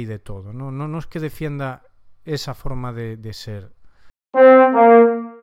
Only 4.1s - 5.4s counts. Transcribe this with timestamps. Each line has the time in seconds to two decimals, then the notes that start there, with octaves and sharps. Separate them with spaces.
4.36 C4
4.75 A#3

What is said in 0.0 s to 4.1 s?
y de todo, ¿no? No, es que defienda esa forma de, de ser,